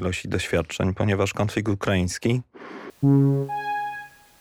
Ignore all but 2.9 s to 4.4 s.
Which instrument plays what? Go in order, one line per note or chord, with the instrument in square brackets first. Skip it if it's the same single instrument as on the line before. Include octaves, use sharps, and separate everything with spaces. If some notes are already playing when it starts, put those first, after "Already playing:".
[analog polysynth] C#3
G#5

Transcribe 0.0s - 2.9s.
ilości doświadczeń, ponieważ konflikt ukraiński